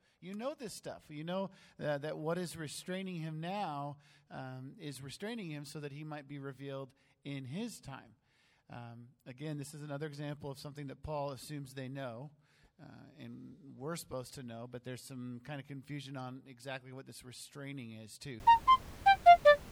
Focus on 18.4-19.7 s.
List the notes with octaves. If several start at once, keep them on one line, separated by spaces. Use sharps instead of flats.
A#5
C6
G5
F5
D5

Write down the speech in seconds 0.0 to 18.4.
You know this stuff. You know uh, that what is restraining him now um, is restraining him so that he might be revealed in his time. Um, again, this is another example of something that Paul assumes they know. Uh, and we're supposed to know, but there's some kind of confusion on exactly what this restraining is too.